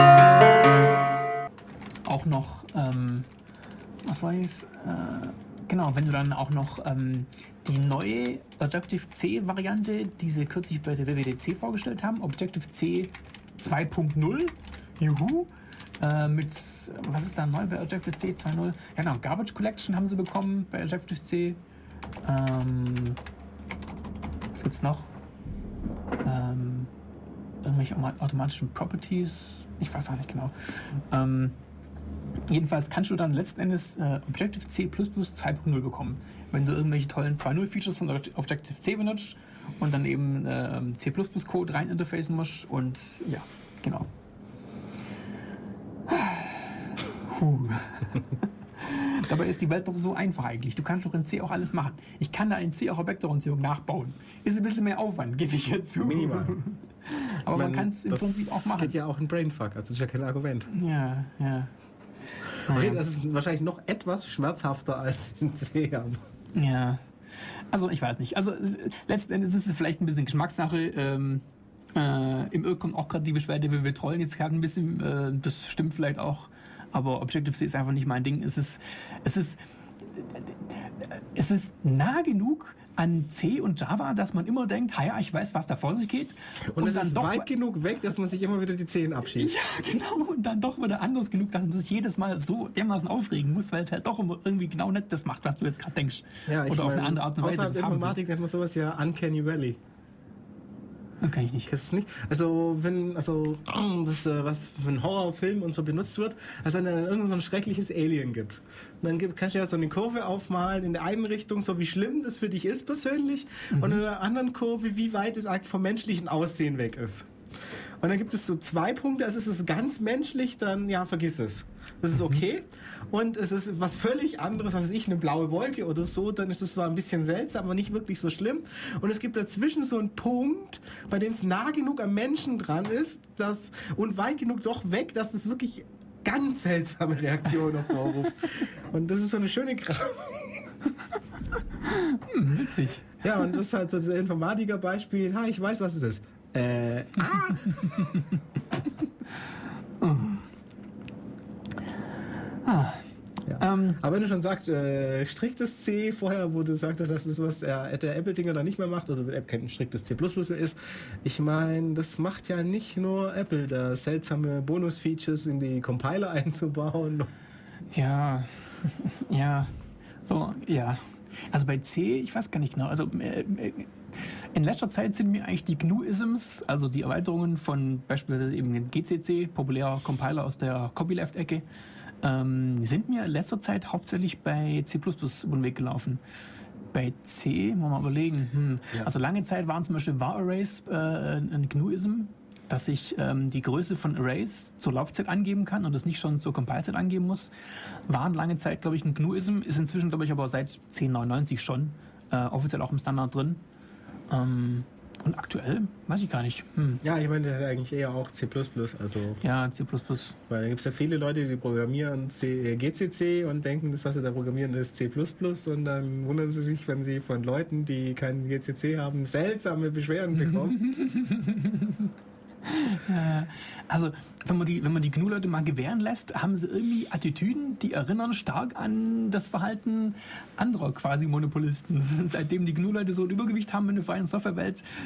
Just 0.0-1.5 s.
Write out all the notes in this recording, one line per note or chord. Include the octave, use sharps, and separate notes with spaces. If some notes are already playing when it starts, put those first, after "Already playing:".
Already playing: C#3 F4
F#3
A3
C#3